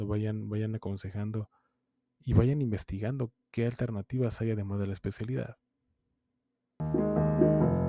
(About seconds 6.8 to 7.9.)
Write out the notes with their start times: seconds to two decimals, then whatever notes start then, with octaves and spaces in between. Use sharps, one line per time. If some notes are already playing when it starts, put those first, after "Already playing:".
Already playing: D#2
6.94 D#3 G#3
7.16 D#2
7.38 D#3 G#3
7.60 F1